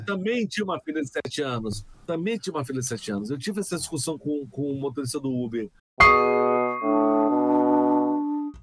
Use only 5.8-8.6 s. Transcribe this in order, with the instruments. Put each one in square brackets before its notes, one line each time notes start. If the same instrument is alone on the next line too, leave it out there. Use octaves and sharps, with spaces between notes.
[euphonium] B2 [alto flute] G#4 [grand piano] C#6 D#6 C7
[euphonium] A2 [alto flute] D4
[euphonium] B2